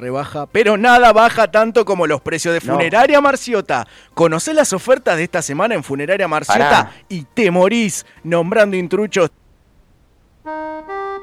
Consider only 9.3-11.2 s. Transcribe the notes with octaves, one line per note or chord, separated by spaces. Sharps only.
D#4
G4